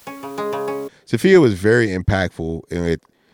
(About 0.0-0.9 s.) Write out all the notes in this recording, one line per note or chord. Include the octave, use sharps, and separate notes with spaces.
C#4
C#3
G#3
C#3
C#4